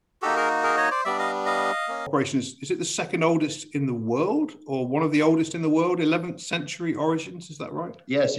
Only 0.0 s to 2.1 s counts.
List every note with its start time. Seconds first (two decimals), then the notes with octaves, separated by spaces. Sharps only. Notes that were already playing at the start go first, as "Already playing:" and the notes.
0.22 A#3 D#4 F#4 G4 A4
0.36 G#4 A#4
0.63 G#4 A#4
0.77 C#5 D#5
0.91 C5 D5
1.04 G3 B3 D4 D5 E5
1.19 D#5 F5
1.46 D#5 F5
1.88 A#3 C#4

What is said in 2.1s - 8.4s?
operation is, is it the second oldest in the world or one of the oldest in the world, 11th century origins? Is that right? Yes,